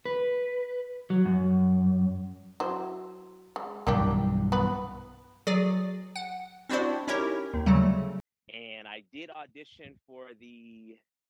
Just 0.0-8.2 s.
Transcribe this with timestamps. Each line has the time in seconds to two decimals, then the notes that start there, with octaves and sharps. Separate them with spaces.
0.06 B4
1.10 F#3
1.25 F#2
2.60 F#3 E4 C5
3.56 G#3
3.87 B1 G2 E3 A#3 D4 G4
4.52 B3 B4
5.47 F#3 G#4 D5
6.16 F#5
6.69 C4 D4 E4 F#4 C5 D5
7.08 C#4 D#4 E4 G4 A#4 C#5
7.54 D#2
7.66 C#3 F#3 G3 A3